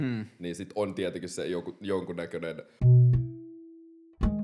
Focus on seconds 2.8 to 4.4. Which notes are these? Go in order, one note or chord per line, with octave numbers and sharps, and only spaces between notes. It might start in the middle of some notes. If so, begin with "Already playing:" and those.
B2
E4
D#3 G#3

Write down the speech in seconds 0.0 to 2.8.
Mm. Niin sit on tietenkin se joku, jonkunnäköinen